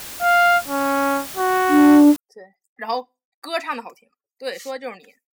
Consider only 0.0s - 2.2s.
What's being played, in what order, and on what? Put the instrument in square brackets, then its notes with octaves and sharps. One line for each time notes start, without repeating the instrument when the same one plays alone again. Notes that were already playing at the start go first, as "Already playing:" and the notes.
[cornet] F5
C#4
F#4
[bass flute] D4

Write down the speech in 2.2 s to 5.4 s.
对，然后歌唱的好听，对，说的就是你，